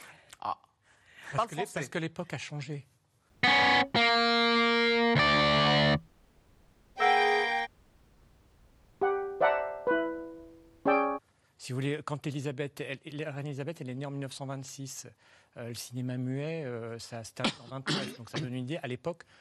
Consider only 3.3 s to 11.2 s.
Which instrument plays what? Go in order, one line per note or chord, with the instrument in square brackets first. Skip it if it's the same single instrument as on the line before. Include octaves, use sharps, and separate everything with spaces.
[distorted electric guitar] B3 C#4
A#3
D2 D5
[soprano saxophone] A#3 [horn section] G#4 [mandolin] B4 F#5 E6 [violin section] G5
[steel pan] G4 F#5
C5 D5 E5 F#5 A5 A#5
E4 B4
C#4 G#4 D5 G5 E6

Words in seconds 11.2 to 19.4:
Si vous voulez, quand Elisabeth, la reine Elisabeth, elle est née en 1926. Euh, le cinéma muet, euh, ça termine en 23. Donc ça donne une idée. À l'époque,